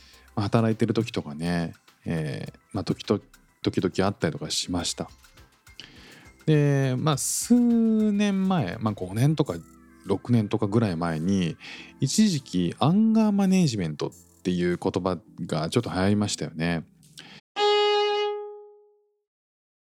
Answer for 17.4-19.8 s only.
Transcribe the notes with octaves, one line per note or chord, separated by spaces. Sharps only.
G#4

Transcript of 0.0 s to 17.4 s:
働いてる時とかね、えー、まあ、時と時々あったりとかしました。でまあ数年前、まあ、5年とか 6年とかぐらい前に 一時期アンガーマネージメントっていう言葉がちょっと流行りましたよね。